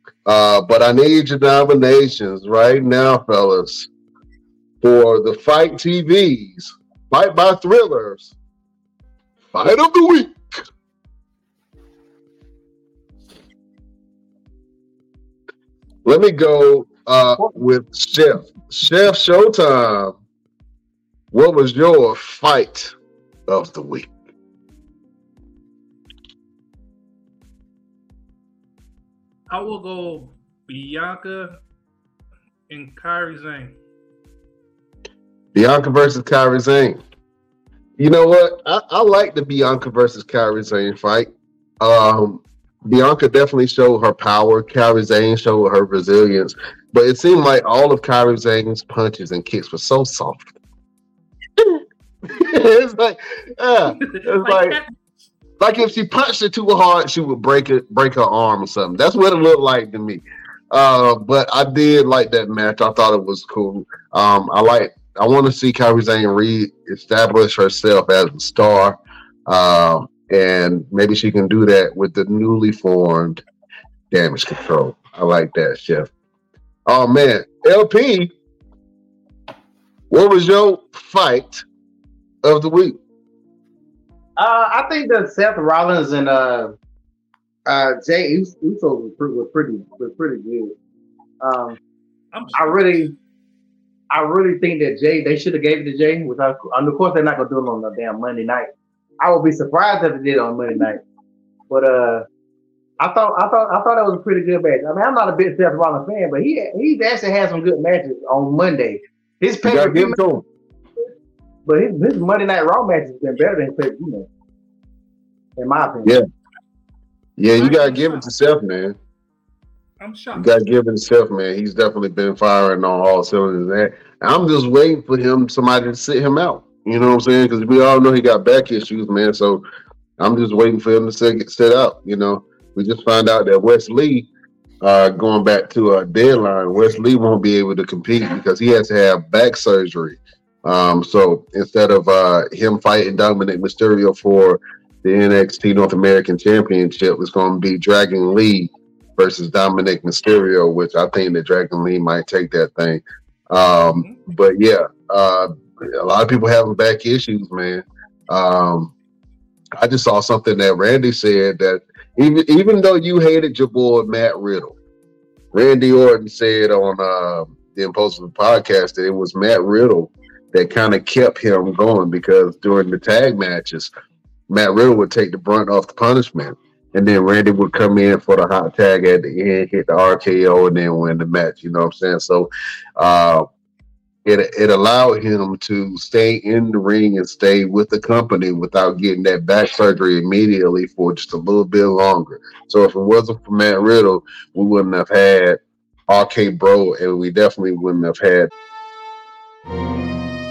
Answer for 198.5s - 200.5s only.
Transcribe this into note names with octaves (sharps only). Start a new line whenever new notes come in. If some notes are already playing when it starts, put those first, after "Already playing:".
Already playing: A4
E2 C3 F3 A#4
D#5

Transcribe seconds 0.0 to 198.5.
Uh, but I need your nominations right now, fellas, for the Fight TVs, Fight by Thrillers, Fight of the Week. Let me go uh, with Chef. Chef Showtime. What was your fight of the week? I will go Bianca and Kairi Sane. Bianca versus Kairi Sane. You know what? I, I like the Bianca versus Kairi Sane fight. Um, Bianca definitely showed her power. Kairi Sane showed her resilience. But it seemed like all of Kairi Sane's punches and kicks were so soft. it's like, yeah, it's like, Like like, if she punched it too hard, she would break it, break her arm or something. That's what it looked like to me. Uh, but I did like that match. I thought it was cool. Um, I like. I want to see Kairi Sane re-establish herself as a star, um, and maybe she can do that with the newly formed Damage Control. I like that, Chef. Oh man, LP, what was your fight of the week? Uh, I think that Seth Rollins and uh, uh, Jay Us- Uso was pretty, was pretty was pretty good. Um, I'm I really, I really think that Jay they should have gave it to Jay. Without, and of course, they're not gonna do it on the damn Monday night. I would be surprised if they did it on Monday night. But uh, I thought I thought I thought that was a pretty good match. I mean, I'm not a big Seth Rollins fan, but he he's actually had some good matches on Monday. His You pay per give view, it to him. but his, his Monday Night Raw match has been better than pay per view. In my opinion. Yeah. Yeah, you gotta give it to Seth, man. I'm shocked. You gotta give it to Seth, man. He's definitely been firing on all cylinders. There, I'm just waiting for him, somebody to sit him out. You know what I'm saying? Because we all know he got back issues, man. So I'm just waiting for him to sit, set out. You know, we just found out that Wes Lee, uh, going back to a deadline, Wes Lee won't be able to compete because he has to have back surgery. Um, so instead of uh, him fighting Dominic Mysterio for the NXT North American Championship, it's going to be Dragon Lee versus Dominic Mysterio, which I think that Dragon Lee might take that thing. Um, but yeah, uh, a lot of people having back issues, man. Um, I just saw something that Randy said that even even though you hated your boy Matt Riddle, Randy Orton said on uh, the Impulsive podcast that it was Matt Riddle that kind of kept him going because during the tag matches, Matt Riddle would take the brunt off the punishment. And then Randy would come in for the hot tag at the end, hit the RKO, and then win the match. You know what I'm saying? So uh, it it allowed him to stay in the ring and stay with the company without getting that back surgery immediately for just a little bit longer. So if it wasn't for Matt Riddle, we wouldn't have had RK Bro, and we definitely wouldn't have had